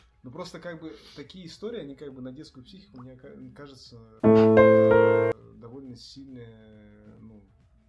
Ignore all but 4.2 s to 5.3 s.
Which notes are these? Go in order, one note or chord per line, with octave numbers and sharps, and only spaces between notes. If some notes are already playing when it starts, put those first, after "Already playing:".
A2 A3
C5
A#4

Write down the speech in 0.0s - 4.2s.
Ну просто как бы такие истории, они как бы на детскую психику, мне ка- кажется,